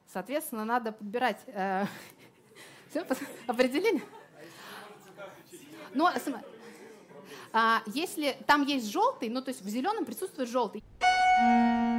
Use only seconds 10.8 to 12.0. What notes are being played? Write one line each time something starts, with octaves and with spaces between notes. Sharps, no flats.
F#5
A#3